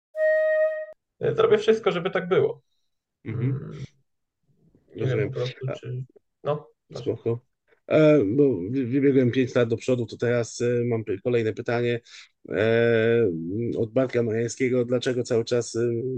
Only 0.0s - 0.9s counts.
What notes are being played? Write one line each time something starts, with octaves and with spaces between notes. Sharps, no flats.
D#5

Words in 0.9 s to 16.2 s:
e, zrobię wszystko, żeby tak było. Mhm, Mm, Nie wiem rozumiem. prostu, czy. No, spoko. E, bo wy- wybiegłem 5 lat do przodu, to teraz mam kolejne pytanie od Bartka Majańskiego. Dlaczego cały czas e,